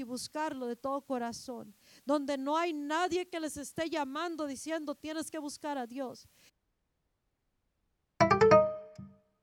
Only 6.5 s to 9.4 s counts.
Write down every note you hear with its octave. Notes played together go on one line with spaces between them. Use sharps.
E4
G4
A4
D#4